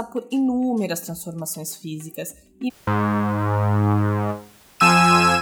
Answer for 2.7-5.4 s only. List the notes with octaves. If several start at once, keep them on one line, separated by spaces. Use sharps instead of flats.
G#2
F2 F3 G#5 E6 D#7 E7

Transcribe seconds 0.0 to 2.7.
por inúmeras transformações físicas e